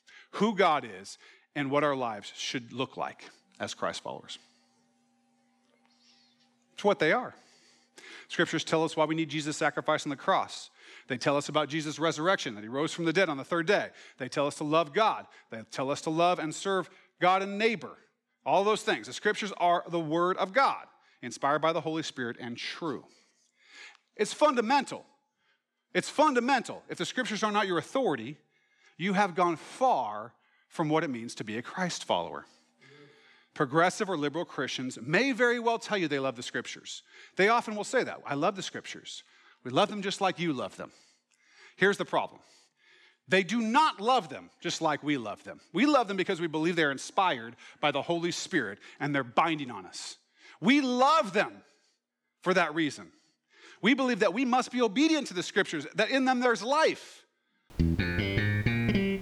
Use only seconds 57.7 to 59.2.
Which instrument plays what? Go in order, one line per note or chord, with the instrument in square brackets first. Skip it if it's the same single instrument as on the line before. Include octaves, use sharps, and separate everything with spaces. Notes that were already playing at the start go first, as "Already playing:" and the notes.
[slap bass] E2
F2
G2
G#2
A#2
G#3
G3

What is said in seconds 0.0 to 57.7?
who God is, and what our lives should look like as Christ followers. It's what they are. Scriptures tell us why we need Jesus' sacrifice on the cross. They tell us about Jesus' resurrection, that he rose from the dead on the third day. They tell us to love God. They tell us to love and serve God and neighbor. All those things. The scriptures are the word of God, inspired by the Holy Spirit and true. It's fundamental. It's fundamental. If the scriptures are not your authority, you have gone far from what it means to be a Christ follower. Progressive or liberal Christians may very well tell you they love the scriptures. They often will say that. I love the scriptures. We love them just like you love them. Here's the problem they do not love them just like we love them. We love them because we believe they're inspired by the Holy Spirit and they're binding on us. We love them for that reason. We believe that we must be obedient to the scriptures, that in them there's life.